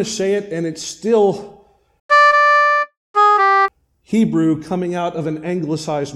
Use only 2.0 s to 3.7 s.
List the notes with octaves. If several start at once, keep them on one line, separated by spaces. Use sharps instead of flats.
D5
D5
G#4
G4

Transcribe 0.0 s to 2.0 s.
say it, and it's still